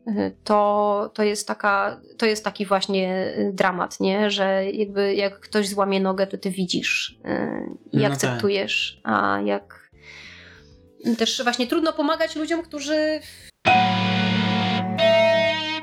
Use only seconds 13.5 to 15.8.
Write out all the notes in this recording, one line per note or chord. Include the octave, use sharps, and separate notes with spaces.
A2 F#3 A#3 B4 F#5 D#7
D#4 E5